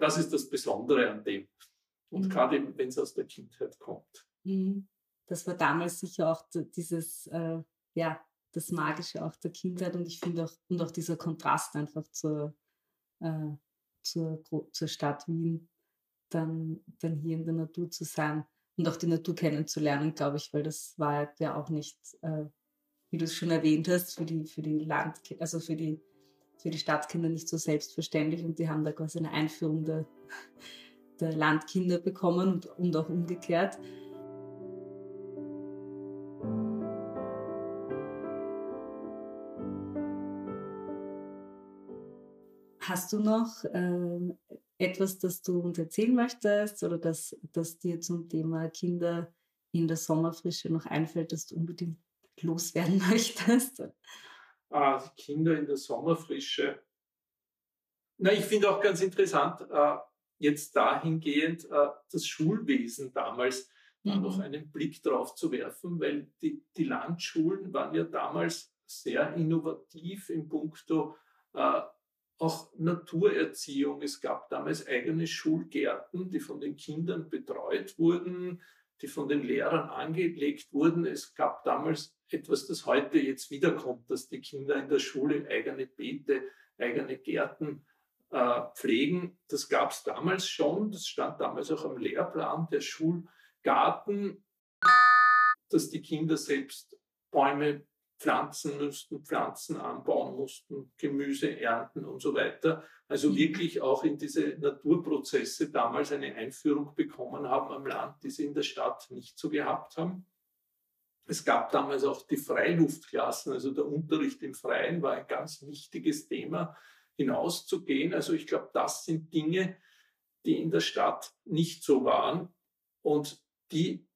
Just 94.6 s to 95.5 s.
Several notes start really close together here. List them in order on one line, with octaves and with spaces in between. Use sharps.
F#6 D#6 A6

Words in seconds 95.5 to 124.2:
dass die Kinder selbst Bäume pflanzen müssten, Pflanzen anbauen mussten, Gemüse ernten und so weiter. Also mhm. wirklich auch in diese Naturprozesse damals eine Einführung bekommen haben am Land, die sie in der Stadt nicht so gehabt haben. Es gab damals auch die Freiluftklassen, also der Unterricht im Freien war ein ganz wichtiges Thema, hinauszugehen. Also ich glaube, das sind Dinge, die in der Stadt nicht so waren und die